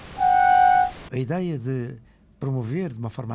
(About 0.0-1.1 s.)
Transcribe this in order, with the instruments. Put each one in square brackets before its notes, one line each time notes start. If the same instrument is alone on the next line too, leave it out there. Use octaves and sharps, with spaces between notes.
[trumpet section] F#5 G5